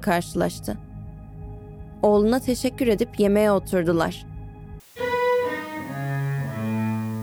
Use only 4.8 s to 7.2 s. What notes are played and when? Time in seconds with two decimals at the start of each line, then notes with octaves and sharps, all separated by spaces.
4.99 B4
5.47 D#4
5.82 C#3
6.45 A2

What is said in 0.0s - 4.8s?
karşılaştı. Oğluna teşekkür edip yemeğe oturdular.